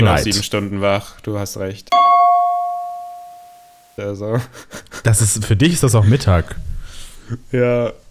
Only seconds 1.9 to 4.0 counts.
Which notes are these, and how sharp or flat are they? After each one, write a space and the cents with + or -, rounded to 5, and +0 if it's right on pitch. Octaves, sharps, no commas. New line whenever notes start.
F5 +20 C#6 +0